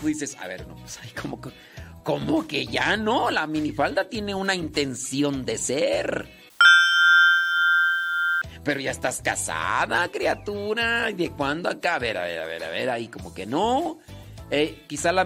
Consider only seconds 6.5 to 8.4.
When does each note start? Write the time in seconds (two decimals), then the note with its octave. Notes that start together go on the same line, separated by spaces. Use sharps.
6.61 F6 G6